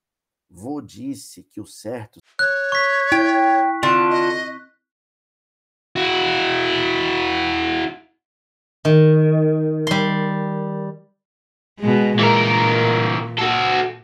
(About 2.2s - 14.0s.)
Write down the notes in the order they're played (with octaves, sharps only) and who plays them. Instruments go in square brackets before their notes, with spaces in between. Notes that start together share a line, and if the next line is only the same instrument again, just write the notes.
[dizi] C#5 [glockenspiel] F#6
[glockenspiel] C#6 B6
[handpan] E4 [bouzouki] G5
[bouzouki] D3 F4 A5 [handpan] C4
[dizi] D#5
[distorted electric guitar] E4 F#4
[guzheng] D#3
G3 C6
[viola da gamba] B2 G#3
[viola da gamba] A#2 [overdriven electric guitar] E3 A#4
[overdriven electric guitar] F#4 A4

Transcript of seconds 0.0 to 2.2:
Vô disse que o certo